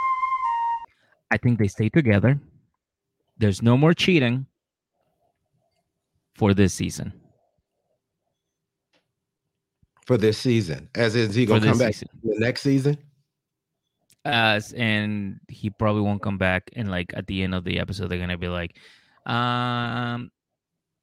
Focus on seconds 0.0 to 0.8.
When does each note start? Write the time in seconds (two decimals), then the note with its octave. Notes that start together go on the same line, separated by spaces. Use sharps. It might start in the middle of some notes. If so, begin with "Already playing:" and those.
Already playing: C6
0.43 A#5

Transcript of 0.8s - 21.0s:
I think they stay together. There's no more cheating for this season. For this season. As is he gonna come back season. the next season? As and he probably won't come back. And like at the end of the episode, they're gonna be like, um,